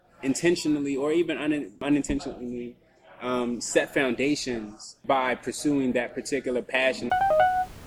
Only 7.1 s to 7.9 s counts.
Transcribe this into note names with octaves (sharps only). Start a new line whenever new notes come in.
F#5
G5
D#5
F#5